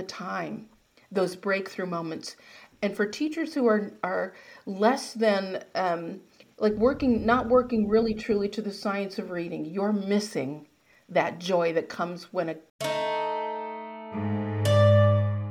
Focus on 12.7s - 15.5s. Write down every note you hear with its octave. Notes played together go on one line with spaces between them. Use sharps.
A3 D#4
G#2
D5